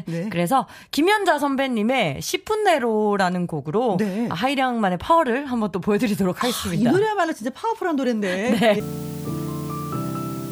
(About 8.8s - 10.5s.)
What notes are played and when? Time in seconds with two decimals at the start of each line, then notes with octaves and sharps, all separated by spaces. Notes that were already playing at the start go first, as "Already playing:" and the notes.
Already playing: F2 D3 A3 E6
9.25 F2 D3 A3 E4 D6
9.47 C6
9.70 D6
9.92 C3 E3 G3 D4 E6
10.15 E6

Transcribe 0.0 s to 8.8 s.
네. 그래서, 김연자 선배님의 10분 내로라는 곡으로, 네. 하이량만의 파워를 한번 또 보여드리도록 하겠습니다. 아, 이 노래야말로 진짜 파워풀한 노래인데, 네.